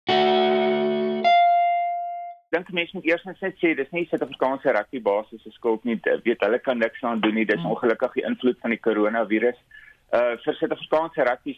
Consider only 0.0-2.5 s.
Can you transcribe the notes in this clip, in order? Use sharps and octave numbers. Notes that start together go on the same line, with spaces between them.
A3 F#4
F5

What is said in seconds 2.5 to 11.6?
dink mense moet eers net sê dis nie Suid-Afrikaanse rugby basis se skuld nie. Weet hulle kan niks aan doen nie. Dis hmm. ongelukkig die invloed van die koronavirus. Uh vir Suid-Afrikaanse rugby